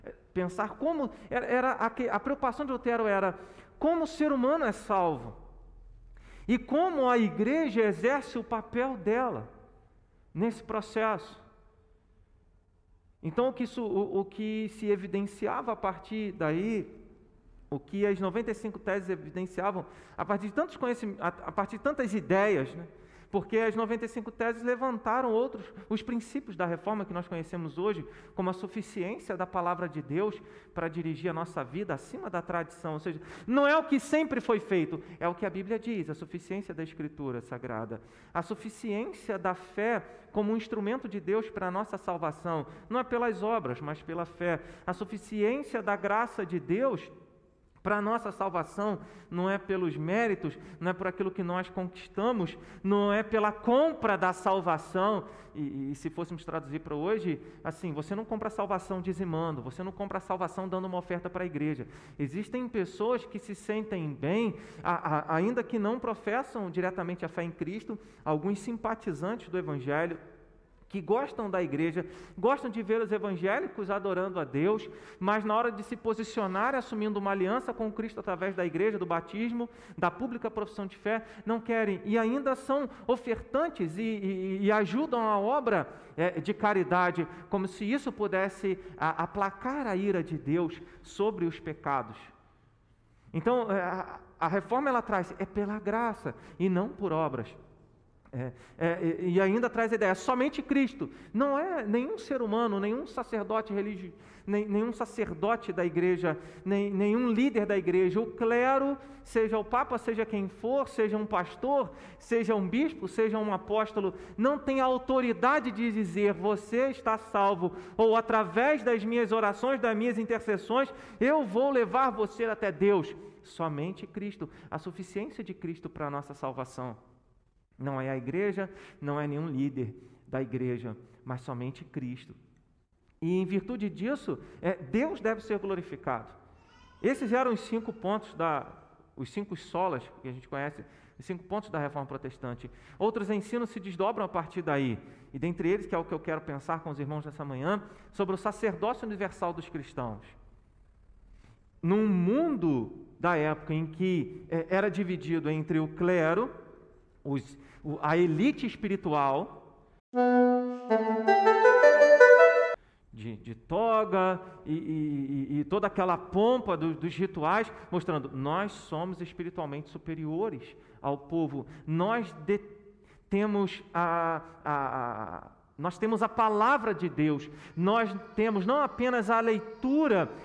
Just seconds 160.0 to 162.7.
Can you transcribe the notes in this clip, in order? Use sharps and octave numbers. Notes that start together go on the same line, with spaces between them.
B3
A3
A3
G4
A4
B4
D5
D5
B4
E5